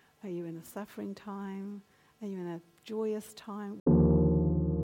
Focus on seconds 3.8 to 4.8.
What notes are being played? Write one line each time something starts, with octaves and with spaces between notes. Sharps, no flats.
D#2 D3 F3 A#3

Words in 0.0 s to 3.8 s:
Are you in a suffering time? Are you in a joyous time?